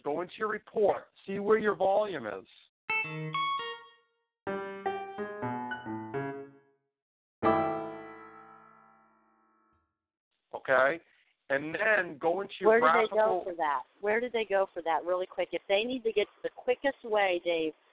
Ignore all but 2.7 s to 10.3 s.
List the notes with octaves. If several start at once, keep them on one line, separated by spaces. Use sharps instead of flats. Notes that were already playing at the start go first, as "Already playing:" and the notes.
A4
D#3
C#6
A#4
G3
G4
G#3
B2
F#6
A2
C#3
G#1 A3 E4 G5 D6